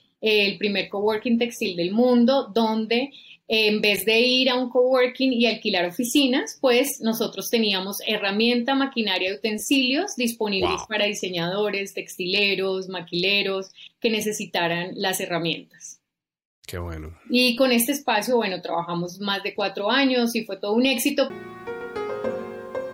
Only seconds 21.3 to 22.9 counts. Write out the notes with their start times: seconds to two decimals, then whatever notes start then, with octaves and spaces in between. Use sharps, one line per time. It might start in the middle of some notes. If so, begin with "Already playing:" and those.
Already playing: A#2 F3 G#3 F#4
21.67 A#4
21.81 A#4
21.96 G#4
22.09 C5
22.24 G#2 F#3 A#3 C5
22.75 C5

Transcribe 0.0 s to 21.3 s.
el primer coworking textil del mundo, donde en vez de ir a un coworking y alquilar oficinas, pues nosotros teníamos herramienta, maquinaria y utensilios disponibles para diseñadores, textileros, maquileros que necesitaran las herramientas. Qué bueno. Y con este espacio, bueno, trabajamos más de cuatro años y fue todo un éxito,